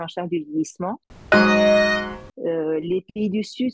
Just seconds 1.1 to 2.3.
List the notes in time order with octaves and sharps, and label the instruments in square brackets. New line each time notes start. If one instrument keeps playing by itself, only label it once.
[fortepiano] G#2 F#3 F#6 [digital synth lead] D#5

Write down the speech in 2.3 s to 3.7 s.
Euh, les pays du Sud